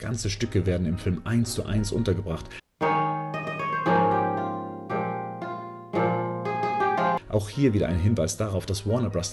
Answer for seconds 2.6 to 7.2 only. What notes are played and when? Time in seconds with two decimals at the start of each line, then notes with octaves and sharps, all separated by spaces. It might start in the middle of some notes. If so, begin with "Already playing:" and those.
2.81 D#3 G#3 D#4 C#5
3.34 D#5
3.47 D#5
3.59 C#5
3.72 C5
3.86 G#2 F3 A#3 C#4 G#4
4.11 G4
4.37 F4
4.90 A#2 F3 G#3 G4
5.42 F4
5.93 A#2 F3 G#3
6.45 G#4
6.63 G#4
6.80 G4
6.97 F3 G#3 F4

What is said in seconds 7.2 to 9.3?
Auch hier wieder ein Hinweis darauf, dass Warner Bros.